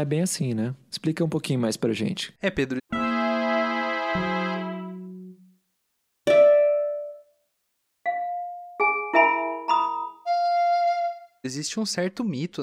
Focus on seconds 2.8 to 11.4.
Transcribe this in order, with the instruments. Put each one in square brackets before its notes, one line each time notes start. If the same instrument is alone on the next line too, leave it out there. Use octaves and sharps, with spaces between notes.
[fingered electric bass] A#3 [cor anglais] E4 [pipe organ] G#4 C5 [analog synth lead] E5
[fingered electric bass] F#3
[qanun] D5 E5
[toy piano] F5
G#4 G#5
E4 A#4 E5 G#5 B5
A#5 B5 D#6
[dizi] F5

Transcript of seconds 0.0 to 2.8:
bem assim, né? Explica um pouquinho mais pra gente. É, Pedro,